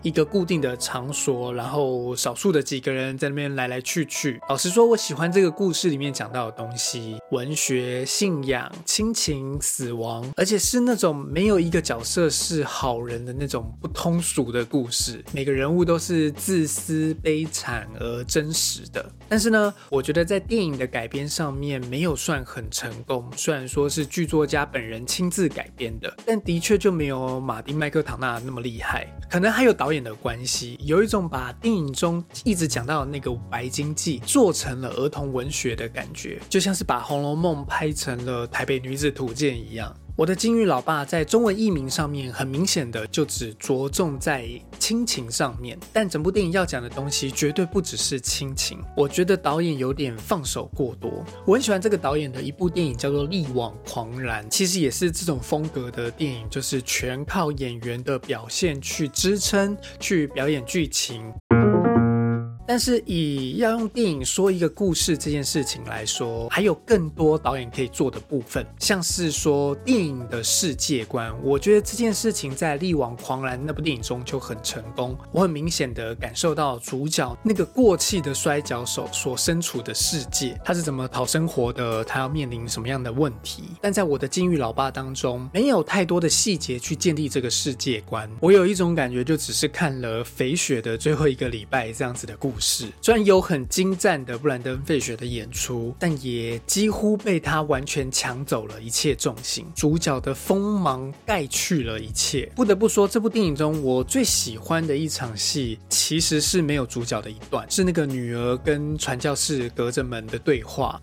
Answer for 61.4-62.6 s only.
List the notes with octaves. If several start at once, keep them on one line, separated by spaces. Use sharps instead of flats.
A#2
G#3
F3
A#3
A#2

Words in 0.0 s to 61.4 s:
一个固定的场所，然后少数的几个人在那边来来去去。老实说，我喜欢这个故事里面讲到的东西：文学、信仰、亲情、死亡，而且是那种没有一个角色是好人的那种不通俗的故事。每个人物都都。是自私、悲惨而真实的，但是呢，我觉得在电影的改编上面没有算很成功。虽然说是剧作家本人亲自改编的，但的确就没有马丁·麦克唐纳那么厉害。可能还有导演的关系，有一种把电影中一直讲到的那个白金记做成了儿童文学的感觉，就像是把《红楼梦》拍成了《台北女子图鉴》一样。我的金鱼老爸在中文译名上面很明显的就只着重在亲情上面，但整部电影要讲的东西绝对不只是亲情。我觉得导演有点放手过多。我很喜欢这个导演的一部电影叫做《力挽狂澜》，其实也是这种风格的电影，就是全靠演员的表现去支撑、去表演剧情。